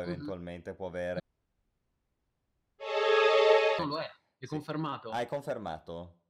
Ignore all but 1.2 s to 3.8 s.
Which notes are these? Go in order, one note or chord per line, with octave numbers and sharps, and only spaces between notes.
G#4 A4 C#5 D#5 A5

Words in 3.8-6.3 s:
Non lo è è confermato. Hai confermato?